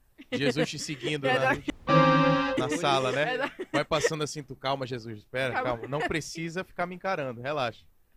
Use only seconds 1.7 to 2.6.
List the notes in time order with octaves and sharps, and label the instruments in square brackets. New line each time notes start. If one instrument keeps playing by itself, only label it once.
[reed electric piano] D#3 E3 [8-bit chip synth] C4 C#4 [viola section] C5 [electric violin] A#5 D6